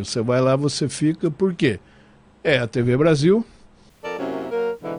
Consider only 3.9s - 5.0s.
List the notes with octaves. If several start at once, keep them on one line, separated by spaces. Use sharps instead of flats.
F2 A4 A#4 D5
F#2 C3 A#3 C#4 E4
F#3 A#3 A#4
G#2 B2 D3 E3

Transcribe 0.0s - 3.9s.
Você vai lá, você fica, por quê? É a TV Brasil,